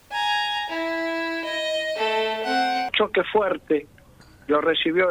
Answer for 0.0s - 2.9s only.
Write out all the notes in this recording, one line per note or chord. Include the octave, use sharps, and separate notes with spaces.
G#5 A#5
E4
D#5
A3 A4
C4 F#5